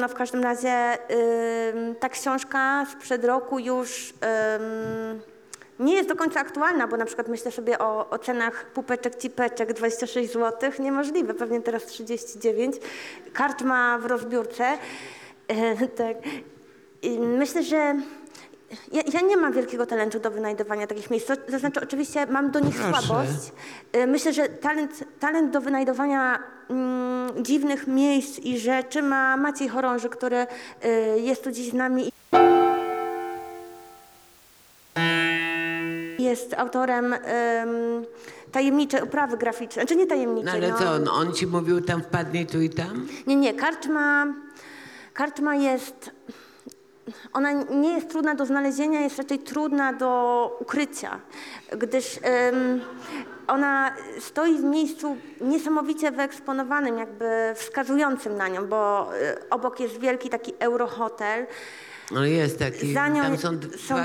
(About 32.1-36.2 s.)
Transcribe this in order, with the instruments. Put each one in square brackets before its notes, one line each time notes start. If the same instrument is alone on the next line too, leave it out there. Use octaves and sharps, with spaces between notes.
[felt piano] F4 A4 F#5 G5 E6
[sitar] E3